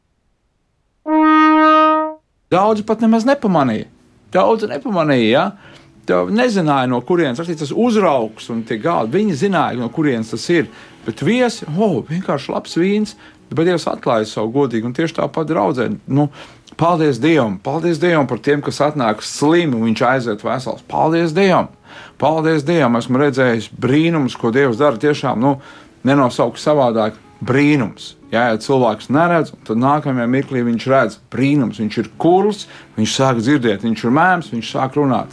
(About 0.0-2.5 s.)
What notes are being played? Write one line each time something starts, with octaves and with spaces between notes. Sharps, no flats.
D#4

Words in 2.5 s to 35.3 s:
Daudzi pat nemaz nepamanīja. Daudzi nepamanīja. Ja? Tev nezināja, no kurienes tas uzraugs un tie gādi. Viņi zināja, no kurienes tas ir. Bet viesi, oh, vienkārši labs vīns, bet Dievs atklāja savu godīgu un tieši tāpat draudzē. Nu, paldies Dievam, paldies Dievam par tiem, kas atnāk slimi un viņš aiziet vesels. Paldies Dievam! Paldies Dievam! Esmu redzējis brīnumus, ko Dievs dara tiešām, nu, nenosaukt savādāk. Brīnums. Jā, ja cilvēks neredz, tad nākamajā mirklī viņš redz brīnums. Viņš ir kurls, viņš sāk dzirdēt, viņš ir mēms, viņš sāk runāt.